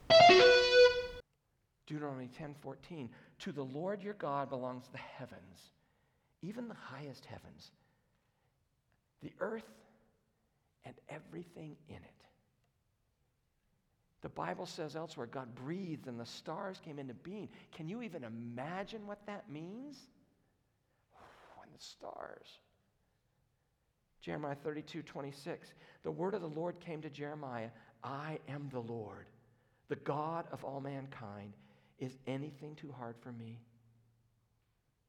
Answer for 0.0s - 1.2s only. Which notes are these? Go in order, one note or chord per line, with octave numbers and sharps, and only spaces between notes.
E5
F5
F#4
B4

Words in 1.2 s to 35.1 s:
Deuteronomy 10 14. To the Lord your God belongs the heavens, even the highest heavens, the earth, and everything in it. The Bible says elsewhere God breathed and the stars came into being. Can you even imagine what that means? And the stars. Jeremiah 32, 26. The word of the Lord came to Jeremiah I am the Lord, the God of all mankind. Is anything too hard for me?